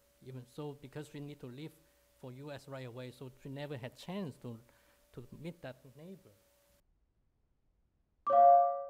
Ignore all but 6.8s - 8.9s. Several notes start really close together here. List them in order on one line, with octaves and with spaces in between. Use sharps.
D6 C#5 F5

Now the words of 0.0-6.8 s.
Even so, because we need to leave for U.S. right away, so we never had chance to, to meet that neighbor.